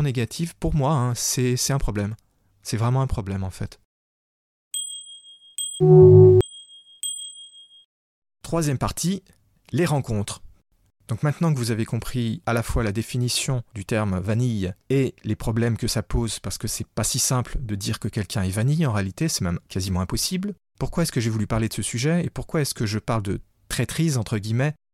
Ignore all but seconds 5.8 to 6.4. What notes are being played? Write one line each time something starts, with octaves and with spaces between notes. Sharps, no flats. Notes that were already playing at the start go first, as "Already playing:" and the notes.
Already playing: D#3 F#4
G#2